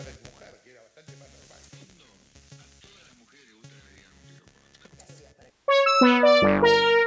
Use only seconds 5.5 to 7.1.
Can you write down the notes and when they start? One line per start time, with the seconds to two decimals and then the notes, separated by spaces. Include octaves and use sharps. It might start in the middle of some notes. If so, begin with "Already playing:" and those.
5.68 C#5
5.86 E6
6.01 B3
6.23 D5
6.42 G1
6.62 A#4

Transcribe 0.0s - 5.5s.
a la mujer, que era bastante más normal. para